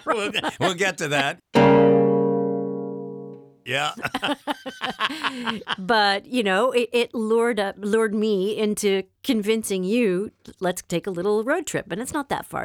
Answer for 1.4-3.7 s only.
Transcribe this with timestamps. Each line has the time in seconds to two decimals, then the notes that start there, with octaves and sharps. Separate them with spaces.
1.55 C#3 G3 A#3